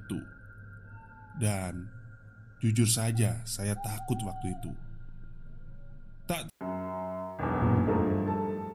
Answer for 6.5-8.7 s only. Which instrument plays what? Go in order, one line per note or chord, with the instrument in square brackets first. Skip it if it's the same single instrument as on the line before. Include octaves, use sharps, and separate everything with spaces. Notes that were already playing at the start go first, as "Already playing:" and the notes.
[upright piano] F#2
E1 B1 E2
[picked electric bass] F#2 A#2
[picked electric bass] G2 [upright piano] F3 A3 D#4
[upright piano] A4 A5